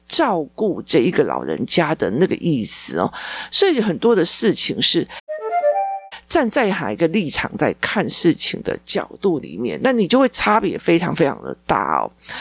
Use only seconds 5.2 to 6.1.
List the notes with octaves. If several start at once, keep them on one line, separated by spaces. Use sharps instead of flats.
D#5
A4
F5
D5
G5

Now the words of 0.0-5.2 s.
照顾这一个老人家的那个意思哦，所以很多的事情是